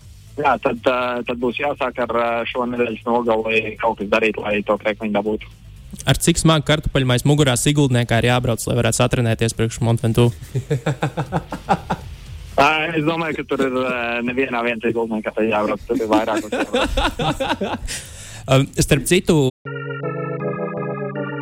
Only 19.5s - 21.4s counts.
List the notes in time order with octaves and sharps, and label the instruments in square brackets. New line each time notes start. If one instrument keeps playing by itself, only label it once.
[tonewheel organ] C#3 A#4
E3 A4
G3 G#4
C#3 G#4
D4 A#4